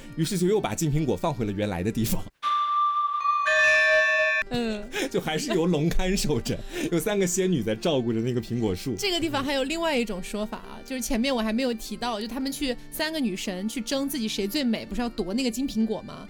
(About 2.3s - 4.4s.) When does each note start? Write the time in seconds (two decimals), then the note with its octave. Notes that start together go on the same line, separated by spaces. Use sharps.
2.43 D6
3.21 C#6
3.46 D#5 G6 A6 D#7
3.64 D7 E7